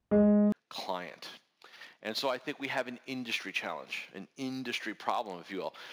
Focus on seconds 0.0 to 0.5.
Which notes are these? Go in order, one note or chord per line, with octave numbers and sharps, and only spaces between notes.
G#3